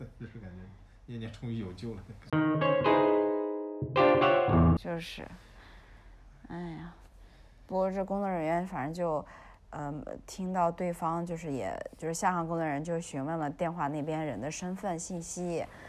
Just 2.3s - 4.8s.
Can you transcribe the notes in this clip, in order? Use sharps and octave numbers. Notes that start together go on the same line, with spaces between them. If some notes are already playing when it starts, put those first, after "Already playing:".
D#3
C#4 C5 C#5
D#4 E4 G#4 B4 C5
D4 F4 G4 C5
F4 G4 C5 C#5 E5 F#5
A1 E2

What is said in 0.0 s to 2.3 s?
就是感觉念念终于有救了那个。